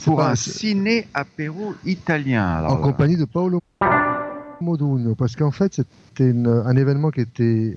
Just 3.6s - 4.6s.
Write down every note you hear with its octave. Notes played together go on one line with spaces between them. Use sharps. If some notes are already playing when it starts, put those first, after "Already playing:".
G3
C3
D4